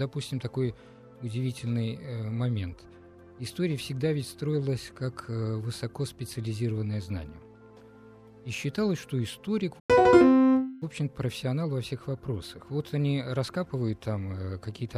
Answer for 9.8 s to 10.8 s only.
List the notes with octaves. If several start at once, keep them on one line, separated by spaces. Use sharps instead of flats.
B4
F#4
B4
F4
C4